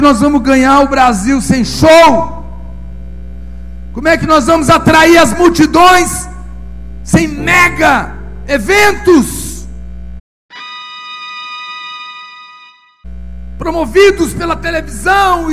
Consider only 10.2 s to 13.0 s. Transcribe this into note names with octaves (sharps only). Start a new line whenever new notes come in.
B5 D#6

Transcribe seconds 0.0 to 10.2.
nós vamos ganhar o Brasil sem show? Como é que nós vamos atrair as multidões sem mega eventos